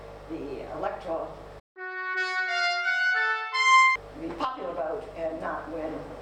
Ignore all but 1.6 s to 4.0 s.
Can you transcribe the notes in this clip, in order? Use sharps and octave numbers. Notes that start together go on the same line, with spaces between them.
F#4
F#4
F5
F#5
A4
C6